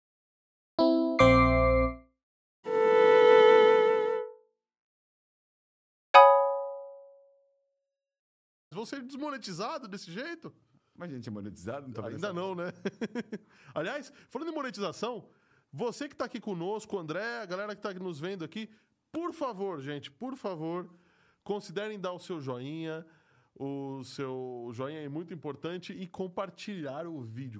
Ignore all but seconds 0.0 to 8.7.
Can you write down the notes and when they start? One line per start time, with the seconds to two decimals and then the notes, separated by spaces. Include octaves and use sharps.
0.79 C4 E4
1.19 A#1 C4 C5 E5 D6 C7
2.69 A4 B4
6.14 C#5 F#5 G#5 B5 D#6